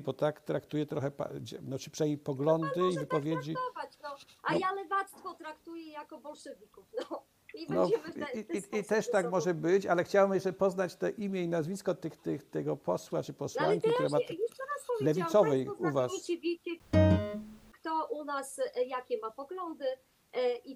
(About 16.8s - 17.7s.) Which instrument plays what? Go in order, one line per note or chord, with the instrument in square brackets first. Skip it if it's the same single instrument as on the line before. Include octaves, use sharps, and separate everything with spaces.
[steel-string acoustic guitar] F#2 D#4
G#3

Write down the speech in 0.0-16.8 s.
bo tak traktuje trochę, no czy przynajmniej poglądy i Może wypowiedzi. Tak traktować, no. A ja lewactwo traktuję jako bolszewików. No. I No, w ten, i, i, też tak może być, ale chciałbym jeszcze poznać te imię i nazwisko tych, tych, tego posła czy No, ale posłanki, to które ja ma. powiedziałam, lewicowej u was. wiecie,